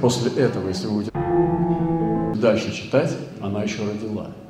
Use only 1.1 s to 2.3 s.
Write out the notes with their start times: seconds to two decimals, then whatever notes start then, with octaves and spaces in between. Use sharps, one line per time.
1.15 F2 F3
1.29 E3
1.44 F2 F3
1.57 E3
1.79 E3
1.99 A2 A3
2.15 C4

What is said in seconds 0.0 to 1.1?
После этого, если вы будете